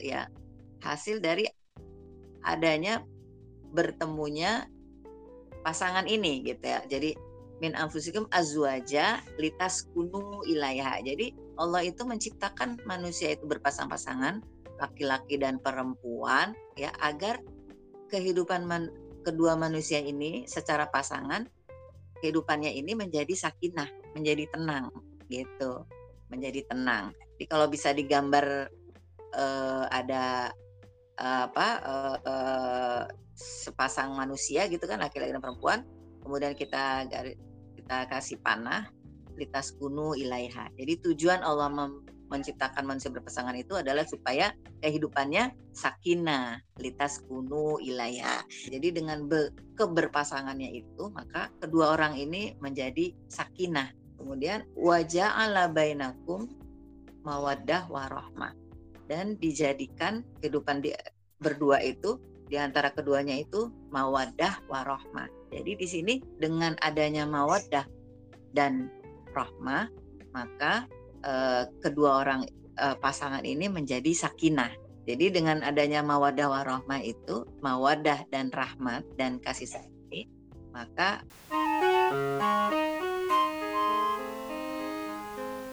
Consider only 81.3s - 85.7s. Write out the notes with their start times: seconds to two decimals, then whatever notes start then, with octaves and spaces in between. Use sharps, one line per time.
81.51 D#4 C6
81.65 A5
81.79 F#4 G#5
81.93 A5
82.11 C#3
82.40 G#3 C#6
82.70 D#4
83.00 F#4
83.30 D#4 C6
83.59 G#4
83.74 C6
83.89 A3
84.18 C4
84.48 D#4
84.77 G#4
85.08 G#3
85.37 C4